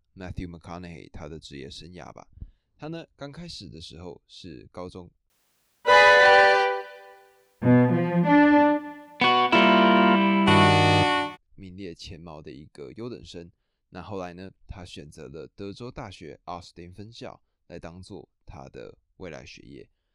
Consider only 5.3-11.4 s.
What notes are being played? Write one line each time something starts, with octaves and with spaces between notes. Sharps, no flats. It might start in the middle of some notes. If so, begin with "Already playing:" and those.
G#4 B4 D5 F#5 B5
G4
B2
F3
D4
B3 F#4
G3 A#3 E4 F4
G2 D#3 D4 F#4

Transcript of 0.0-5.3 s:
Matthew McConaughey 他的职业生涯吧。他呢刚开始的时候是高中